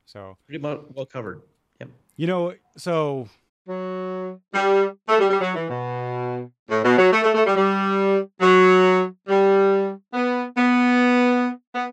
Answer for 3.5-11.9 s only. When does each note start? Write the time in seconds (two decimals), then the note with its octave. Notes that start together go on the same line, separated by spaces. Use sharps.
3.69 F#3
4.54 G3
5.09 A3
5.19 G3
5.30 G3
5.41 F#3
5.55 E3
5.70 B2
6.70 A2
6.84 B2
6.98 F#3
7.12 A3
7.23 A3
7.34 A3
7.46 G3
7.56 G3
8.41 F#3
9.28 G3
10.14 B3
10.57 B3
11.75 B3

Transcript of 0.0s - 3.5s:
So pretty well, well covered. Yep. you know, so